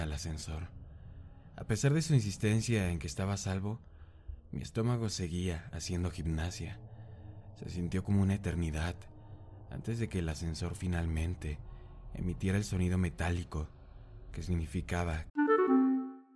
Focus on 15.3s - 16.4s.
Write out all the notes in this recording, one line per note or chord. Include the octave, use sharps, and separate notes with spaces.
D4
A4
F#4
C4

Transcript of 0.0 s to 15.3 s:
al ascensor. A pesar de su insistencia en que estaba a salvo, mi estómago seguía haciendo gimnasia. Se sintió como una eternidad antes de que el ascensor finalmente emitiera el sonido metálico que significaba